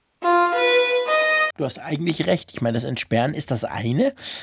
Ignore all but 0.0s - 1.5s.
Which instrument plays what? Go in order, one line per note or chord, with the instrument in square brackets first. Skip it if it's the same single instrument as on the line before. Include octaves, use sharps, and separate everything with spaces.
[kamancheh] F4
B4
D#5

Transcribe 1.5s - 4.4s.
Du hast eigentlich recht. Ich meine, das Entsperren ist das eine,